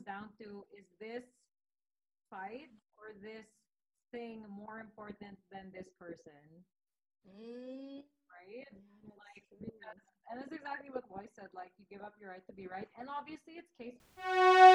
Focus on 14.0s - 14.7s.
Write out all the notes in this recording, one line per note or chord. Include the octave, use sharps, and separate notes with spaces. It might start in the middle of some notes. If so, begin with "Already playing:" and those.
F#4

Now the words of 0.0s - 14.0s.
down to is this fight or this thing more important than this person, Mm, right? yeah, Like, because- And that's exactly what Boy said. Like you give up your right to be right, and obviously it's case